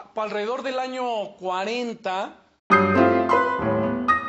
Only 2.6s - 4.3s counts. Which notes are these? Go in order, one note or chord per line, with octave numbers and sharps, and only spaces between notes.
G2 F#3 D#6 G6 C7
A3 C4 E4 F4 G4
B4 B5 C6
D#1 A2
B3
D#6 A#6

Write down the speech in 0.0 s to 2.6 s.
alrededor del año 40